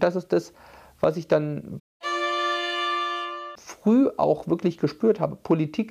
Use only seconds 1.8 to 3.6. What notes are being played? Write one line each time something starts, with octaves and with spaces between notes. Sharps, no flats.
F4 D5